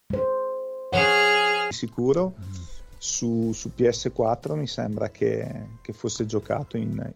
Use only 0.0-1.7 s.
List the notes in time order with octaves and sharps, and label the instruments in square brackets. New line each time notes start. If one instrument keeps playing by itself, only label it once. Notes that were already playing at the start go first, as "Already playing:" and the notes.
[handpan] G#3 C5
[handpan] F3 C#5 F#5 [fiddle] G#4 F6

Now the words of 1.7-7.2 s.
sicuro, mm. Su, su PS4 mi sembra che, che fosse giocato in,